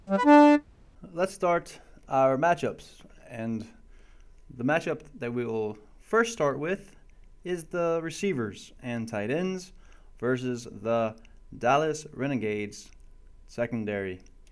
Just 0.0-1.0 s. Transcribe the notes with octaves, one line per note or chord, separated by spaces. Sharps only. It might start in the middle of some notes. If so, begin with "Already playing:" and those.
G3
B4
D4